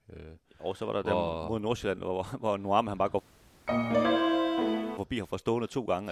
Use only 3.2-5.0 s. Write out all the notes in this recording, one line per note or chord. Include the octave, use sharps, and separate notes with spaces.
A#2 D#5 C#7
A#3 D#4 D5
E4 C5 F5 G#6
A3 B3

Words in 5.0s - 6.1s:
forbi ham for stående to gange.